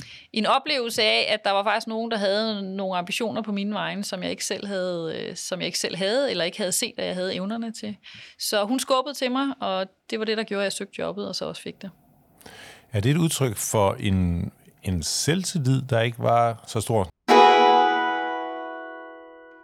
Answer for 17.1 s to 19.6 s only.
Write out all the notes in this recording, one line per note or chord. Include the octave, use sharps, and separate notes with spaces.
E4 F#4 G#4 B4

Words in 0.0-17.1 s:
en oplevelse af, at der var faktisk nogen, der havde nogle ambitioner på mine vegne, som jeg ikke selv havde, øh, som jeg ikke selv havde, eller ikke havde set, at jeg havde evnerne til. Så hun skubbede til mig, og det var det, der gjorde, at jeg søgte jobbet, og så også fik det. Er det et udtryk for en en selvtillid, der ikke var så stor.